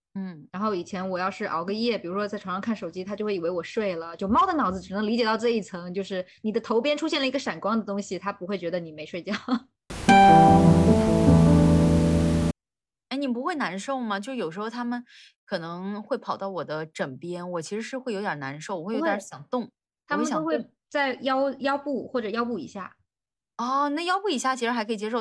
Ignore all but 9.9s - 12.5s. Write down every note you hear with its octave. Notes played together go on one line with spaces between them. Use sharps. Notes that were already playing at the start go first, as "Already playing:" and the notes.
G3 G5
E3
F2
F2
A3
E3
E2
D4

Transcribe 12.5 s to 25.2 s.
哎，你不会难受吗？就有时候他们可能会跑到我的枕边，我其实是会有点难受，我会有点想动。他们都会在腰腰部或者腰部以下。哦，那腰部以下其实还可以接受。